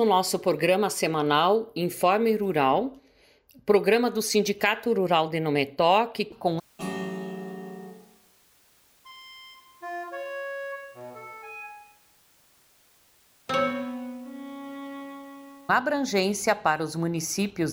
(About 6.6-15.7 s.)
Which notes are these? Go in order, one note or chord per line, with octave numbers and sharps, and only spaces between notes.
A1 C#3 F#3 D6
C6
F4
C#5
B2
A4
G#5
B3 C4 C#5
C#4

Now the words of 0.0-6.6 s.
o nosso programa semanal Informe Rural, programa do Sindicato Rural de Nometoque, com